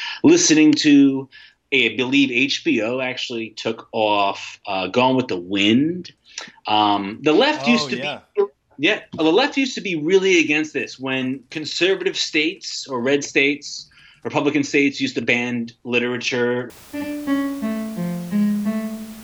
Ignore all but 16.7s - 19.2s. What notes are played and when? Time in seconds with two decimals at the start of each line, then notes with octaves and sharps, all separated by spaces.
16.94 D4
17.27 C#4
17.62 A3
17.96 F3
18.31 G#3
18.65 A3